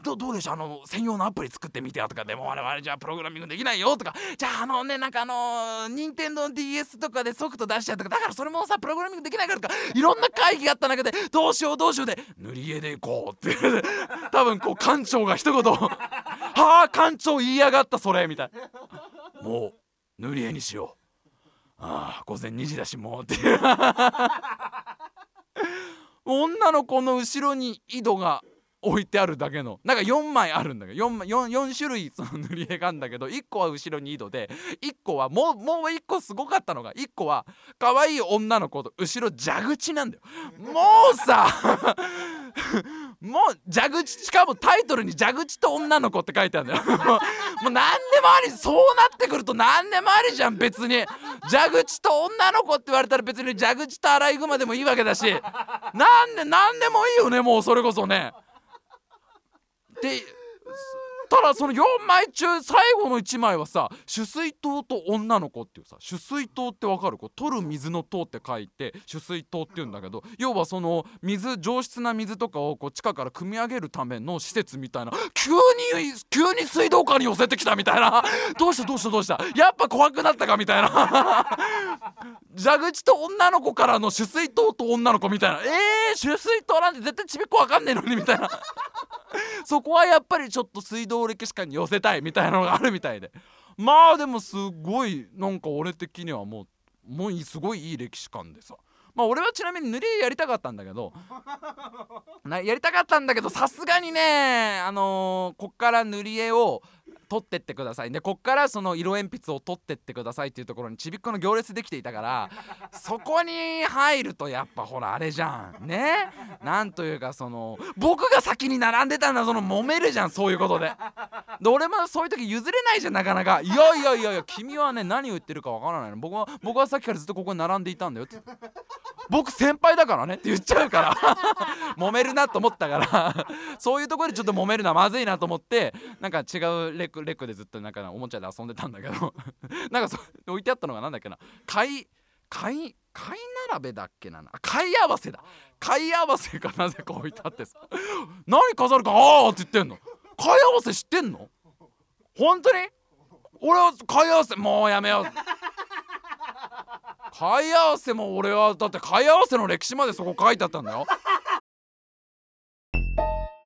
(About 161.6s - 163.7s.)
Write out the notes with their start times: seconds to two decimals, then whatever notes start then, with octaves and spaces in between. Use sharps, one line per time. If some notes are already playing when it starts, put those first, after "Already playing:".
162.94 F1 E7
163.18 D#5 A5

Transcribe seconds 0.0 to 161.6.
どうでしょう？あの専用のアプリ作ってみてよとかでも我々じゃあプログラミングできないよとかじゃああのねなんかあの任天堂 d s とかでソフト出しちゃうとかだからそれもさプログラミングできないからとかいろんな会議があった中でどうしようどうしようで塗り絵でいこうって 多分こう館長が一言はあ館長言いやがったそれみたいな。もう塗り絵にしよう。ああ午前2時だしもうって。いう女の子の後ろに井戸が置いてあるだけの。なんか4枚あるんだけど。4, 4, 4種類その塗り絵があるんだけど。1個は後ろに井戸で 1個はもうもう1個すごかったのが1個は 可愛い女の子と後ろ蛇口なんだよ。もうさもう蛇口しかもタイトルに蛇口と女の子って書いてあるんだよ。もう何でもありそうなってくると何でもありじゃん別に。蛇口と女の子って言われたら別に蛇口とアライグマでもいいわけだし。なんで何でもいいよねもうそれこそね。で ただその4枚中最後の1枚はさ取水塔と女の子っていうさ取水塔ってわかる？こう取る水の塔って書いて取水塔っていうんだけど要はその水上質な水とかをこう地下から汲み上げるための施設みたいな急に急に水道管に寄せてきたみたいな。どうした？どうした？どうした？やっぱ怖くなったかみたいな。蛇口と女の子からの取水塔と女の子みたいな。えー、取水塔なんて絶対ちびっこわかんねえのにみたいな。そこはやっぱりちょっと水道歴史館に寄せたいみたいなのがあるみたいで。まあでもすごいなんか俺的にはもうもうすごいいい歴史観でさ。まあ俺はちなみに塗り絵やりたかったんだけど。やりたかったんだけどさすがにねあのー、こっから塗り絵を取ってってください。でこっからその色鉛筆を取ってってくださいっていうところにちびっこの行列できていたからそこに入るとやっぱほらあれじゃん。ね？なんというかその僕が先に並んでたんだその揉めるじゃんそういうことで。で俺もそういう時譲れないじゃんなかなか。いやいやいやいや君はね何を言ってるかわからないの。僕は僕はさっきからずっとここに並んでいたんだよって。僕先輩だからねって言っちゃうから。揉めるなと思ったから。そういうところでちょっと揉めるのはまずいなと思ってなんか違うレクレクでずっとなんかおもちゃで遊んでたんだけど。なんかそ置いてあったのがなんだっけな。貝貝貝並べだっけな。貝合わせだ。貝合わせがなぜか置いてあってさ。何飾るかああって言ってんの。貝合わせ知ってんの？本当に？俺は貝合わせもうやめよう。貝合わせも俺はだって貝合わせの歴史までそこ書いてあったんだよ。